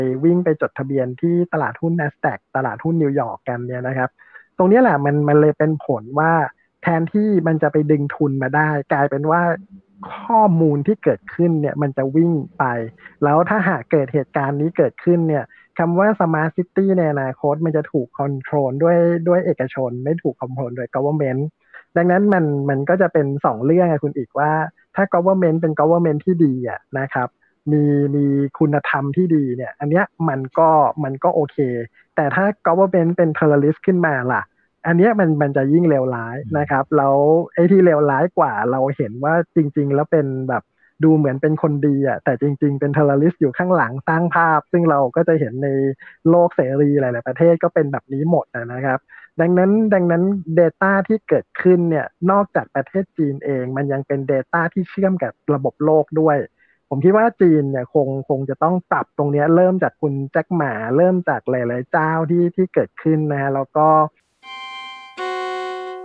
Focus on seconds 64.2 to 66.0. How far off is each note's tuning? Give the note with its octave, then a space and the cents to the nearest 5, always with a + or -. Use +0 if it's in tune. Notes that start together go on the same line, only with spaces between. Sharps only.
G5 +0 C6 +0
F#4 +0 C5 +0